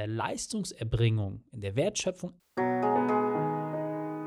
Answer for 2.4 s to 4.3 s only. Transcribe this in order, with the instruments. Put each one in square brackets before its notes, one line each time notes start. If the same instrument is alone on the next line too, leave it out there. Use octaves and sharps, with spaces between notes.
[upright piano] B2 [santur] F#3
[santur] G#3
[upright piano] B3
[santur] G#3
[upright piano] D#3
D#4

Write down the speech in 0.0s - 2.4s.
der Leistungserbringung, in der Wertschöpfung